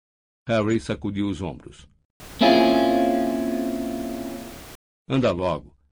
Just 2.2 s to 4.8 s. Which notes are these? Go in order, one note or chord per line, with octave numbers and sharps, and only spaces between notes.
A#3 C4 C#4 E4 F4 G#4